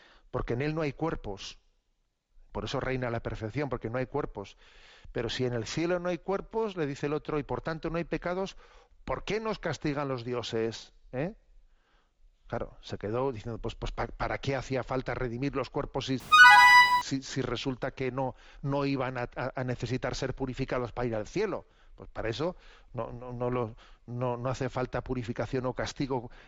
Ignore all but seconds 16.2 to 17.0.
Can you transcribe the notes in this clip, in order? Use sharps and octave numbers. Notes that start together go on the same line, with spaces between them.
D#6
F#6
B5
G#5
B5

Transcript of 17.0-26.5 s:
si- si resulta que no, no iban a, a- necesitar ser purificados para ir al cielo? Pues para eso no, no, no, lo- no, no hace falta purificación o castigo